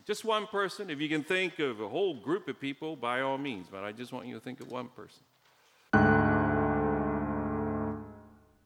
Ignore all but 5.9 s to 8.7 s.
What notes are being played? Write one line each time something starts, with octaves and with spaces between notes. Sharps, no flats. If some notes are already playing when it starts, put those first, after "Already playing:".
D2 G#2 A3 G5 F#6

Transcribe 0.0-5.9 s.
Just one person. If you can think of a whole group of people, by all means, but I just want you to think of one person.